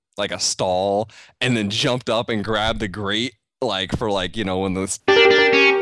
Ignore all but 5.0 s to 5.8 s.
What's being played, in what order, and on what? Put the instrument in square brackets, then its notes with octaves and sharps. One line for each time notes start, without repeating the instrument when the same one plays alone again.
[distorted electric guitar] D4 [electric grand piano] G4
[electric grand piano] A#4
G4
[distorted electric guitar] D4
[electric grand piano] A#4
[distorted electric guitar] C#4